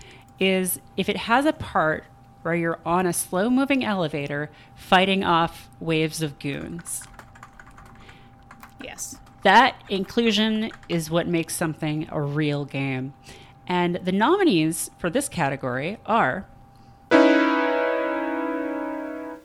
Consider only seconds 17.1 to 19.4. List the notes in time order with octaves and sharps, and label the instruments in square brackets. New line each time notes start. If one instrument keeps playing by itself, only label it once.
[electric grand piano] C#4 D#4 E4 B4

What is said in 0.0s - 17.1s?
is if it has a part where you're on a slow moving elevator fighting off waves of goons. Yes. That inclusion is what makes something a real game. And the nominees for this category are